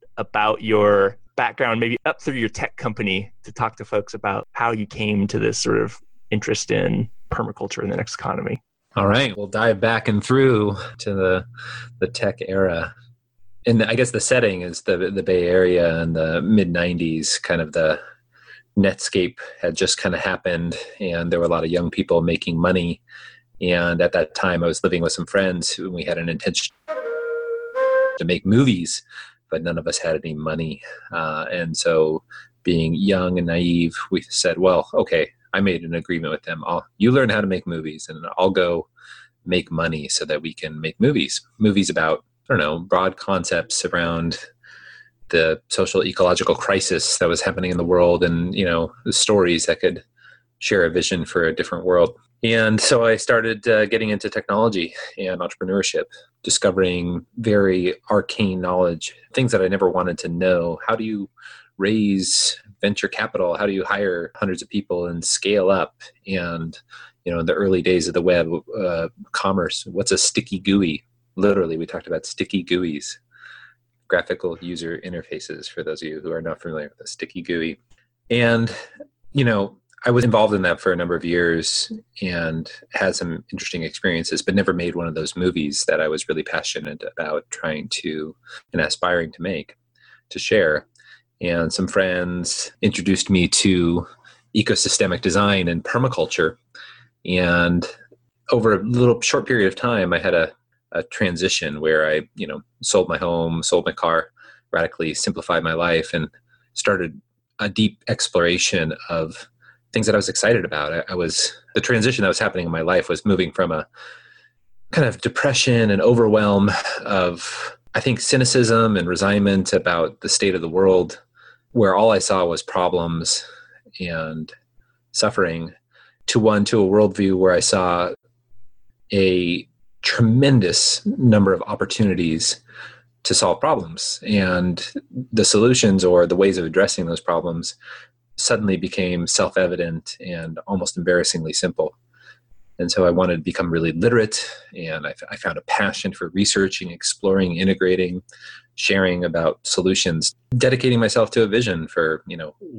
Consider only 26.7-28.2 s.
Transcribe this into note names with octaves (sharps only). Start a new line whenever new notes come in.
D#5
C5
A#4
C5